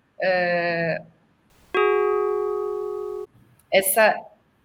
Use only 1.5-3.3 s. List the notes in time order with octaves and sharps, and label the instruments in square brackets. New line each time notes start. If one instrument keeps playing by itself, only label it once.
[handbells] F#4 G#4